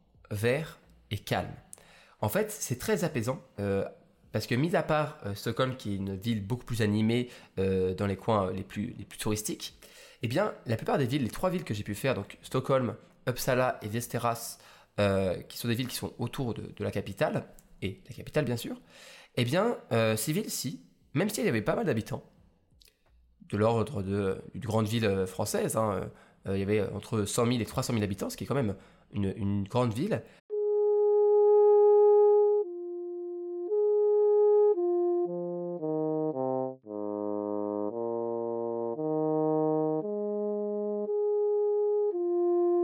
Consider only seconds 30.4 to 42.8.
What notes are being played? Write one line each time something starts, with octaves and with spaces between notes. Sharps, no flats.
G#4
F4
G#4
F4
F3
D#3
C3
G#2
A#2
D#3
G#3
G#4
F4